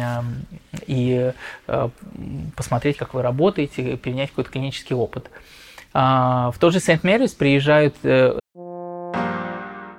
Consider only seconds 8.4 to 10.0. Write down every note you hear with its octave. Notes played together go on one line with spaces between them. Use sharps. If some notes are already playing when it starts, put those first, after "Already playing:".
F3
A#1 G2 A#3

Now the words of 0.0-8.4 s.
и посмотреть, как вы работаете, перенять какой-то клинический опыт. А, в тот же Сент-Мэрис приезжают